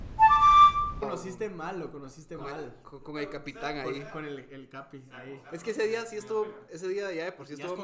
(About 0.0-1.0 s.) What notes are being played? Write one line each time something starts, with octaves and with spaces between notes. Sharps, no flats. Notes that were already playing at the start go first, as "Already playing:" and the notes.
A5
D6
D6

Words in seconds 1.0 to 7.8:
lo conociste mal, lo conociste con, mal. con- con el capitán ahí. con el, el capi ahí. Es que ese día sí estuvo, ese día ya de por sí Ya es estuvo